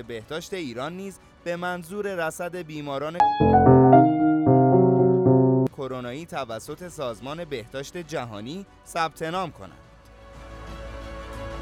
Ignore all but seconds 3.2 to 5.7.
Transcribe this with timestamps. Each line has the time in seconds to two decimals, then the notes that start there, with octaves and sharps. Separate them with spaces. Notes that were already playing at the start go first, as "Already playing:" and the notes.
Already playing: G#5
3.40 F1
3.53 F#5
3.66 C3
3.83 F#5
3.92 D#3 F5
4.19 D#3
4.46 C3
4.72 F#3
4.99 F#3
5.26 C3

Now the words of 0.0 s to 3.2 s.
بهداشت ایران نیز به منظور رصد بیماران